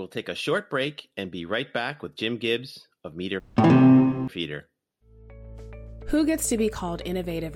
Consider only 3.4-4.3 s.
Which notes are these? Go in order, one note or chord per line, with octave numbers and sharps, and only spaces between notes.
A2
E3
C3